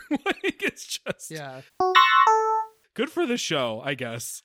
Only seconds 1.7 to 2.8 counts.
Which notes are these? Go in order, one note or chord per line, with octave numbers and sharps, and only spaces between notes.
F#4
C6 C#6 E6 F#6 A6 A#6
A4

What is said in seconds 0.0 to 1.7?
like it's just yeah.